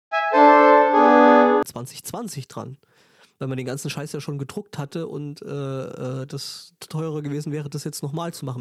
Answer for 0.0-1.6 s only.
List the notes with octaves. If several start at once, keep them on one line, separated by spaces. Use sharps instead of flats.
E5 G#5
D4 A4 C5
B3 D4 G#4